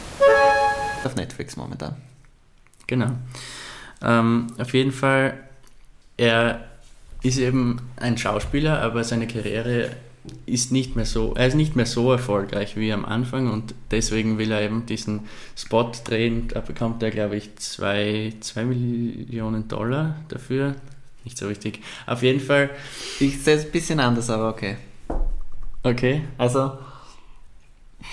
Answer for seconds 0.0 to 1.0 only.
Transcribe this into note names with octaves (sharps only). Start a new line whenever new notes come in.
C#5
A4
G#5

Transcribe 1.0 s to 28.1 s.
auf Netflix momentan. Genau. Ähm, auf jeden Fall, er ist eben ein Schauspieler, aber seine Karriere ist nicht mehr so, er ist nicht mehr so erfolgreich wie am Anfang und deswegen will er eben diesen Spot drehen. Da bekommt er, glaube ich, zwei, zwei Millionen Dollar dafür. Nicht so wichtig. Auf jeden Fall. Ich sehe es ein bisschen anders, aber okay. Okay. Also,